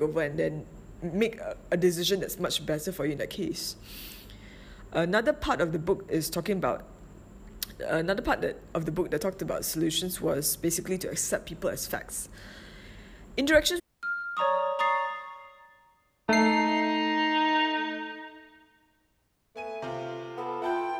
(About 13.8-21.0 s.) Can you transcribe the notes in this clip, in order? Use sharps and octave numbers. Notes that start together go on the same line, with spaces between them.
F6
C#5 D5 A#5 C#6 D#6
A#5 C#6 D#6 A6 C7
A3 D#4 C7
A3 B3 G#5 D#7
C3 F4
B3 A4
E4 F4 F#5 G5 A5 G6